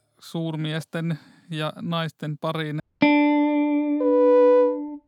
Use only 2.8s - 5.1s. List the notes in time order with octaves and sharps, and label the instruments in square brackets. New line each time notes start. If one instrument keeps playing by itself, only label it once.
[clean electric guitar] D4
[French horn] B4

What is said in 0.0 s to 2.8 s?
suurmiesten ja naisten pariin.